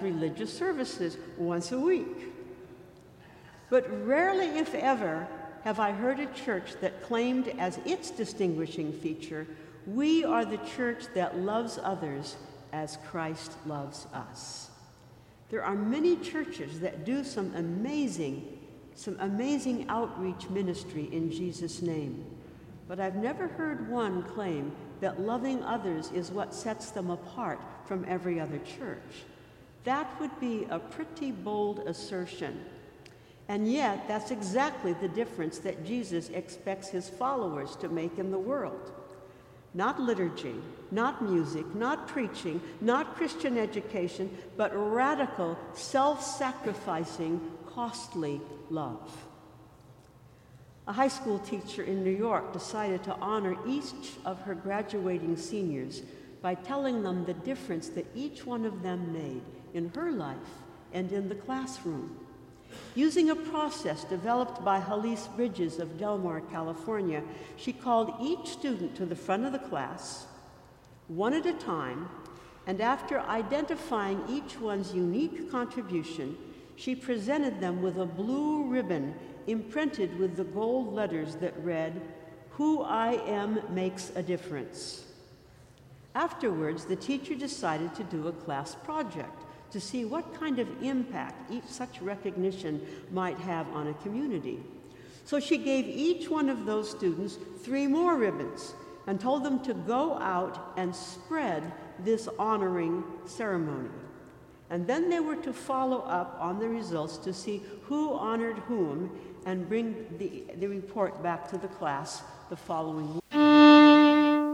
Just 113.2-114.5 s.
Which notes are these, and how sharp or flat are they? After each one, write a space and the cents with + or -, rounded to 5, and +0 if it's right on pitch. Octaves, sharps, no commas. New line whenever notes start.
D4 +25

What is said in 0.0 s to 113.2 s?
religious services once a week. But rarely, if ever, have I heard a church that claimed as its distinguishing feature, we are the church that loves others as Christ loves us. There are many churches that do some amazing some amazing outreach ministry in Jesus' name. But I've never heard one claim that loving others is what sets them apart from every other church. That would be a pretty bold assertion. And yet, that's exactly the difference that Jesus expects his followers to make in the world. Not liturgy, not music, not preaching, not Christian education, but radical, self sacrificing, costly love. A high school teacher in New York decided to honor each of her graduating seniors by telling them the difference that each one of them made in her life and in the classroom. Using a process developed by Helice Bridges of Del Mar, California, she called each student to the front of the class, one at a time, and after identifying each one's unique contribution, she presented them with a blue ribbon imprinted with the gold letters that read, Who I am makes a difference. Afterwards, the teacher decided to do a class project to see what kind of impact each such recognition might have on a community. So she gave each one of those students three more ribbons and told them to go out and spread this honoring ceremony. And then they were to follow up on the results to see who honored whom and bring the, the report back to the class the following